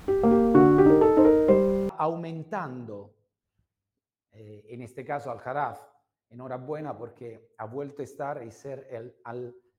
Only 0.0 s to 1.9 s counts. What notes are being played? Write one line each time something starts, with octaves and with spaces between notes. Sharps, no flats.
G4
A#3
G4
D3 F#4
G4
D#4 A#4
A4
D#4 C5
A#4
G3 C5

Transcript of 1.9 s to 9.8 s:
aumentando, eh, en este caso Alcaraz, enhorabuena porque ha vuelto a estar y ser al,